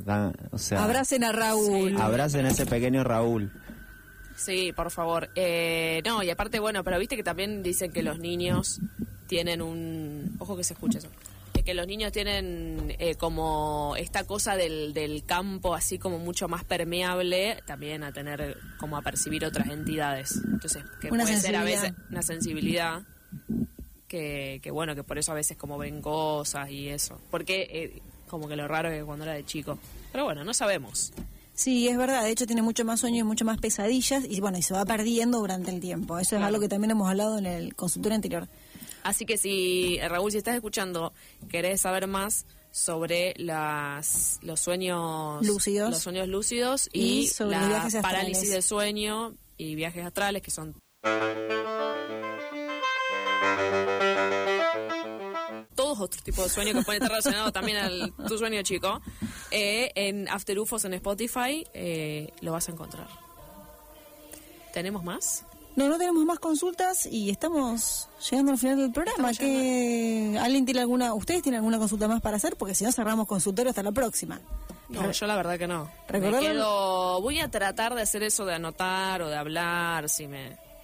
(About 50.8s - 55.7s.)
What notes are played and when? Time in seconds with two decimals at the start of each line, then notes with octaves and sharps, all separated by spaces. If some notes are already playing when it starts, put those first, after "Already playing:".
51.05 A2
51.20 A2
51.34 A2
51.49 A3
51.64 A3
51.79 D4
51.93 A2
52.08 A2
52.23 C5
52.38 D4
52.52 D4
52.68 C5
52.82 C5
52.97 C5
53.11 G2
53.26 C5
53.42 G2
53.56 G2
53.71 G2
53.85 G2
54.00 G3
54.15 G2
54.30 G2
54.45 G3
54.59 E4
54.74 A2
54.89 E4
55.03 A2
55.19 G3
55.33 E4
55.49 A2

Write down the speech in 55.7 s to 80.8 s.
todos otros tipos de sueños que pueden estar relacionados también al tu sueño chico, eh, en After UFOs en Spotify eh, lo vas a encontrar. ¿Tenemos más? No, no tenemos más consultas y estamos llegando al final del programa. Que ¿Alguien tiene alguna, ustedes tienen alguna consulta más para hacer? Porque si no cerramos consultorio hasta la próxima. No, yo la verdad que no. Me quedo, voy a tratar de hacer eso de anotar o de hablar si me